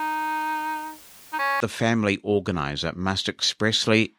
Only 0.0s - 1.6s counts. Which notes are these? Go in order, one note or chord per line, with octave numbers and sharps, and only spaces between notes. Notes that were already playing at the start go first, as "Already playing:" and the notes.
Already playing: D#4
D#4
C#4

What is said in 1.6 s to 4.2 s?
the family organizer must expressly